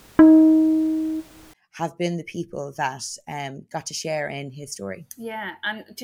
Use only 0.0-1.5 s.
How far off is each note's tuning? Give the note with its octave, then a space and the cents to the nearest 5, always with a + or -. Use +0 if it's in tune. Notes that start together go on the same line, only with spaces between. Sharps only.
D#4 +25